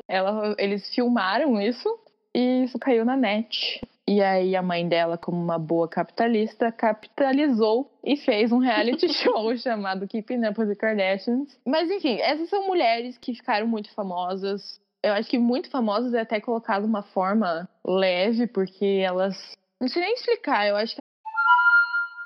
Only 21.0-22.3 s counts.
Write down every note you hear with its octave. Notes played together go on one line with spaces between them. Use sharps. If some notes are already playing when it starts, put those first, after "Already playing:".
A5
F6
B5
F6